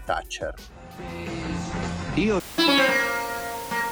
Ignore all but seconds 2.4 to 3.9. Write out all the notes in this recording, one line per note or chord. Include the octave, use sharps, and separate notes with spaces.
E4
C#4
C4
A#3
A#3